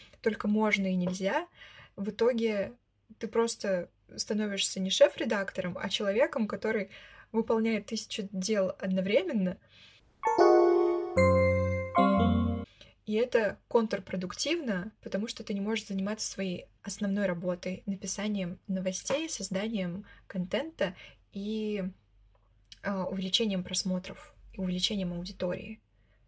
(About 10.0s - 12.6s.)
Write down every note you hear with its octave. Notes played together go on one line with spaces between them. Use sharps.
A#4 A5 C#6
F4 G4 G#4 D#5 F#5 C#6
F#2 C5 C7
G3 C4 D5 F5 C6 C#6
F2 A#3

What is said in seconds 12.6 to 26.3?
и это контрпродуктивно, потому что ты не можешь заниматься своей основной работой, написанием новостей, созданием контента и увеличением просмотров и увеличением аудитории.